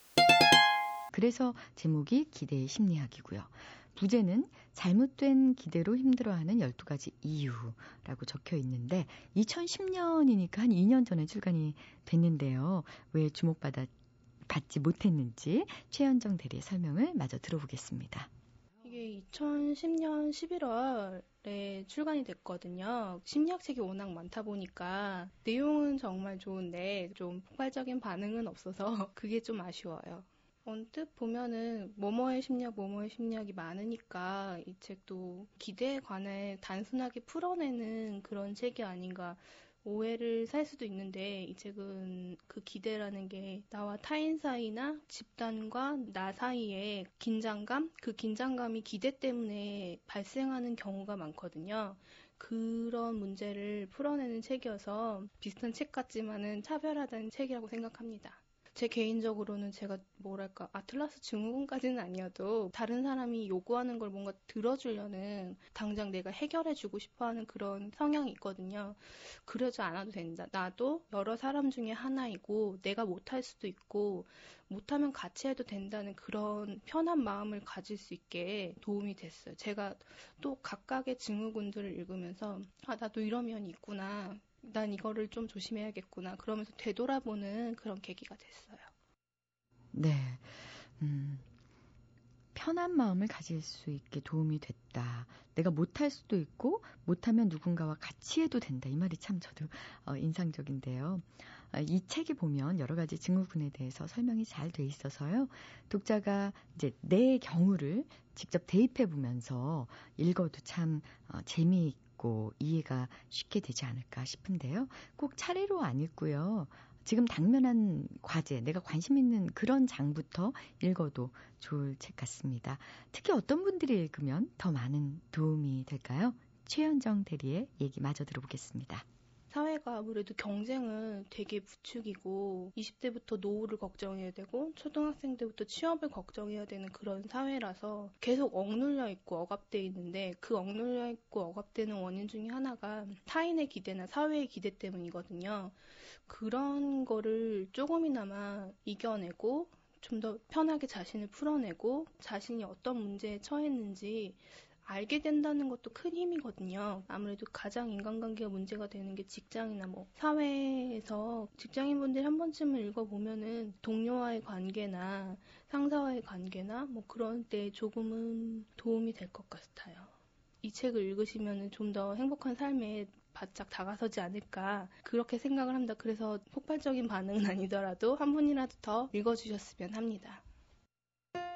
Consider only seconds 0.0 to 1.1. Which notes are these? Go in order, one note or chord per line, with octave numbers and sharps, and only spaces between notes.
F5
A5
G#5
C6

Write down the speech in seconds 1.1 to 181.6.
그래서 제목이 기대의 심리학이고요. 부제는 잘못된 기대로 힘들어하는 12가지 이유라고 적혀 있는데 2010년이니까 한 2년 전에 출간이 됐는데요. 왜 주목받아 받지 못했는지 최현정 대리의 설명을 마저 들어보겠습니다. 이게 2010년 11월에 출간이 됐거든요. 심리학책이 워낙 많다 보니까 내용은 정말 좋은데 좀 폭발적인 반응은 없어서 그게 좀 아쉬워요. 언뜻 보면은 뭐뭐의 심리학, 뭐뭐의 심리학이 많으니까 이 책도 기대에 관해 단순하게 풀어내는 그런 책이 아닌가 오해를 살 수도 있는데 이 책은 그 기대라는 게 나와 타인 사이나 집단과 나 사이의 긴장감, 그 긴장감이 기대 때문에 발생하는 경우가 많거든요. 그런 문제를 풀어내는 책이어서 비슷한 책 같지만은 차별화된 책이라고 생각합니다. 제 개인적으로는 제가 뭐랄까 아틀라스 증후군까지는 아니어도 다른 사람이 요구하는 걸 뭔가 들어주려는 당장 내가 해결해주고 싶어하는 그런 성향이 있거든요. 그러지 않아도 된다. 나도 여러 사람 중에 하나이고 내가 못할 수도 있고 못하면 같이 해도 된다는 그런 편한 마음을 가질 수 있게 도움이 됐어요. 제가 또 각각의 증후군들을 읽으면서 아 나도 이런 면이 있구나. 난 이거를 좀 조심해야겠구나. 그러면서 되돌아보는 그런 계기가 됐어요. 네. 음, 편한 마음을 가질 수 있게 도움이 됐다. 내가 못할 수도 있고, 못하면 누군가와 같이 해도 된다. 이 말이 참 저도 어, 인상적인데요. 어, 이 책에 보면 여러 가지 증후군에 대해서 설명이 잘돼 있어서요. 독자가 이제 내 경우를 직접 대입해 보면서 읽어도 참 어, 재미있고, 쉽고 이해가 쉽게 되지 않을까 싶은데요. 꼭 차례로 안 읽고요. 지금 당면한 과제, 내가 관심 있는 그런 장부터 읽어도 좋을 책 같습니다. 특히 어떤 분들이 읽으면 더 많은 도움이 될까요? 최현정 대리의 얘기 마저 들어보겠습니다. 사회가 아무래도 경쟁을 되게 부추기고 20대부터 노후를 걱정해야 되고 초등학생 때부터 취업을 걱정해야 되는 그런 사회라서 계속 억눌려 있고 억압돼 있는데 그 억눌려 있고 억압되는 원인 중에 하나가 타인의 기대나 사회의 기대 때문이거든요. 그런 거를 조금이나마 이겨내고 좀더 편하게 자신을 풀어내고 자신이 어떤 문제에 처했는지 알게 된다는 것도 큰 힘이거든요. 아무래도 가장 인간관계가 문제가 되는 게 직장이나 뭐 사회에서 직장인분들이 한 번쯤은 읽어보면은 동료와의 관계나 상사와의 관계나 뭐 그런 때 조금은 도움이 될것 같아요. 이 책을 읽으시면은 좀더 행복한 삶에 바짝 다가서지 않을까 그렇게 생각을 합니다. 그래서 폭발적인 반응은 아니더라도 한 분이라도 더 읽어주셨으면 합니다.